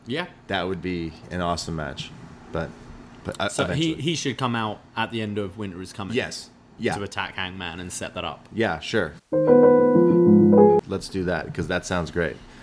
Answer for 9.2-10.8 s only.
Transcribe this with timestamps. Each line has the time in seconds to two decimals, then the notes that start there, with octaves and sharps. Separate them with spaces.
9.32 D#3 C5
9.47 B3 B4
9.63 B3 B4
9.79 B3
9.95 F3
10.10 F3
10.26 G#2
10.41 F3
10.52 B4
10.58 G#4